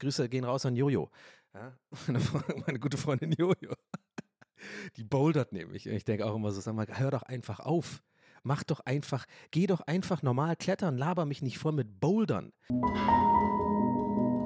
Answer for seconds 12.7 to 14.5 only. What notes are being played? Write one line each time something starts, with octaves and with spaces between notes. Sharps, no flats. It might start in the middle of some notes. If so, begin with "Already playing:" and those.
Already playing: B2
G#3 B5
B2
A#5
G#3
B5
G#3
G#3
B2
G#3
B2